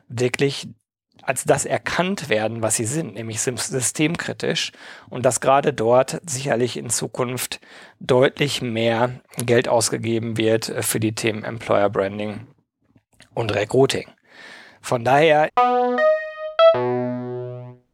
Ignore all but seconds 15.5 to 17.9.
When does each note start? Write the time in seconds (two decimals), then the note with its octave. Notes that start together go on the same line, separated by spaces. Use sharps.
15.57 B3
15.98 D#5
16.59 E5
16.74 B2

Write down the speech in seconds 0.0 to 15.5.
wirklich als das erkannt werden, was sie sind, nämlich systemkritisch und dass gerade dort sicherlich in Zukunft deutlich mehr Geld ausgegeben wird äh, für die Themen Employer Branding und Recruiting. Von daher